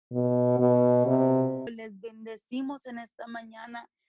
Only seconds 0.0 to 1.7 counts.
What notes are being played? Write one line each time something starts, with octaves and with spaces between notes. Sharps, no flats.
B2
B2
C3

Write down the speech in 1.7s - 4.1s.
Y les bendecimos en esta mañana.